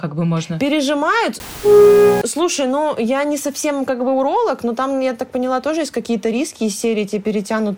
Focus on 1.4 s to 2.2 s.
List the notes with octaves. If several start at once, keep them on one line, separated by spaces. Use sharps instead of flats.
B2 F#3 G#4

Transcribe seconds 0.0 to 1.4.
как бы можно... Пережимают?